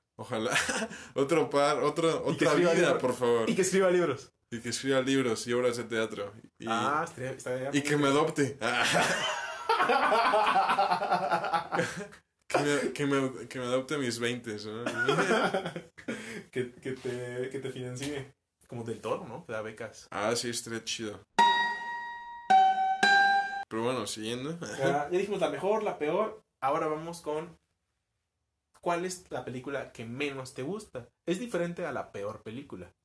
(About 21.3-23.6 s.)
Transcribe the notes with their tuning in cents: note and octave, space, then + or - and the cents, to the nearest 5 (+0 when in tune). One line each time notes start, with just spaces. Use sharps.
A#5 +30
G5 -45
G5 +20